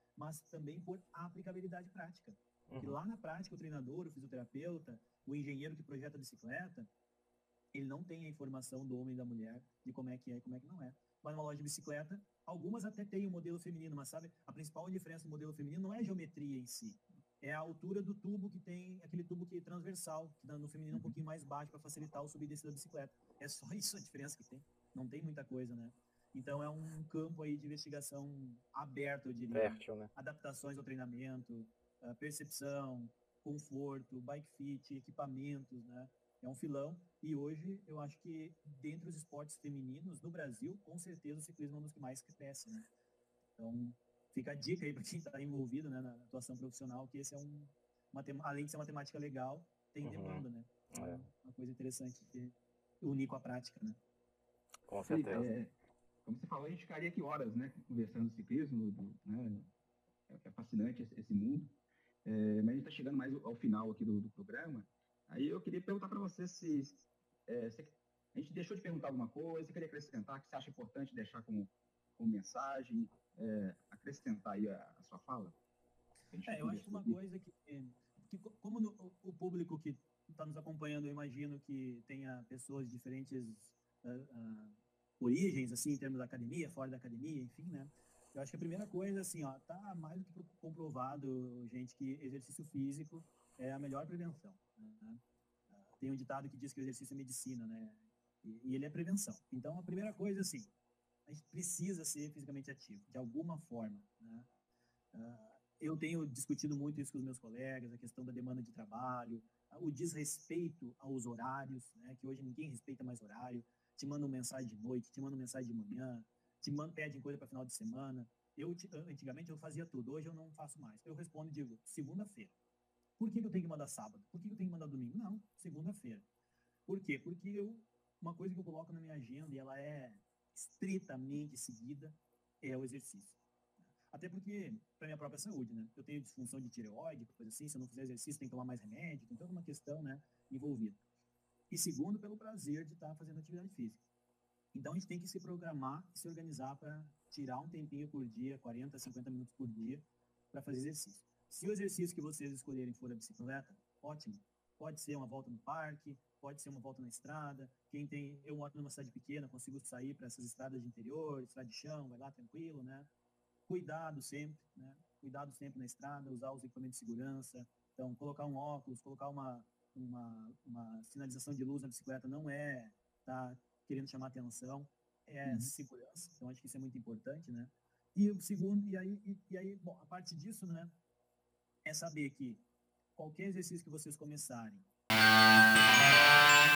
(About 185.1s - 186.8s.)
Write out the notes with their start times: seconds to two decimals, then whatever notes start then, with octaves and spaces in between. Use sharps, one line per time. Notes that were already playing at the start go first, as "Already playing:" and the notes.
Already playing: A2
185.21 G6
185.39 G6
185.57 G6
185.76 A2 F#7
185.88 B2
185.94 D7
186.00 C#3
186.12 D3 G6
186.31 G6
186.49 E7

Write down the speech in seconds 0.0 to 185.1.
mas também por aplicabilidade prática. Uhum. lá na prática, o treinador, o fisioterapeuta, o engenheiro que projeta a bicicleta, ele não tem a informação do homem e da mulher de como é que é e como é que não é. Mas numa loja de bicicleta, algumas até têm o um modelo feminino, mas sabe, a principal diferença do modelo feminino não é a geometria em si, é a altura do tubo que tem, aquele tubo que é transversal, que no feminino um uhum. pouquinho mais baixo para facilitar o subir e descer da bicicleta. É só isso a diferença que tem. Não tem muita coisa, né? Então é um campo aí de investigação aberto, eu diria. Fértil, né? Adaptações ao treinamento, percepção, conforto, bike fit, equipamentos, né? É um filão. E hoje eu acho que dentre os esportes femininos no Brasil, com certeza o ciclismo é um dos que mais cresce, né? Então fica a dica aí para quem está envolvido né, na atuação profissional que esse é um uma, além de ser uma temática legal, tem uhum. demanda, né? Então, é. Uma coisa interessante de unir com a prática, né? Com certeza. É, como você falou, a gente ficaria aqui horas, né, conversando ciclismo, do, né? É, é fascinante esse mundo. É, mas a gente está chegando mais ao final aqui do, do, programa. Aí eu queria perguntar para você se, é, se, a gente deixou de perguntar alguma coisa, queria acrescentar, que você acha importante deixar como, como mensagem, é, acrescentar aí a, a sua fala? É, eu acho que uma coisa que, que como no, o público que está nos acompanhando, eu imagino que tenha pessoas de diferentes uh, uh, origens, assim, em termos da academia, fora da academia, enfim, né? Eu acho que a primeira coisa, assim, ó, tá mais do que comprovado, gente, que exercício físico é a melhor prevenção. Né? Tem um ditado que diz que o exercício é medicina, né? E, e ele é prevenção. Então, a primeira coisa, assim, a gente precisa ser fisicamente ativo, de alguma forma, né? Uh, eu tenho discutido muito isso com os meus colegas, a questão da demanda de trabalho, o desrespeito aos horários, né? Que hoje ninguém respeita mais horário. Te manda uma mensagem de noite, te manda uma mensagem de manhã, te pedem coisa para final de semana. Eu, antigamente, eu fazia tudo, hoje eu não faço mais. Eu respondo e digo, segunda-feira. Por que, eu tenho que mandar sábado? Por que, eu tenho que mandar domingo? Não, segunda-feira. Por quê? Porque eu, uma coisa que eu coloco na minha agenda e ela é estritamente seguida é o exercício. Até porque, para minha própria saúde, né? Eu tenho disfunção de tireoide, coisa assim, se eu não fizer exercício, tem que tomar mais remédio, tem toda uma questão, né, envolvida. E segundo, pelo prazer de estar fazendo atividade física. Então, a gente tem que se programar e se organizar para tirar um tempinho por dia, 40, 50 minutos por dia, para fazer exercício. Se o exercício que vocês escolherem for a bicicleta, ótimo. Pode ser uma volta no parque, pode ser uma volta na estrada. Quem tem, eu moro numa cidade pequena, consigo sair para essas estradas de interior, estrada de chão, vai lá tranquilo, né? Cuidado sempre, né? Cuidado sempre na estrada, usar os equipamentos de segurança. Então, colocar um óculos, colocar uma, uma, uma sinalização de luz na bicicleta não é tá querendo chamar atenção, é uhum. segurança. Então, acho que isso é muito importante, né? E o segundo, e aí, e, e aí, bom, a parte disso, né, é saber que qualquer exercício que vocês começarem,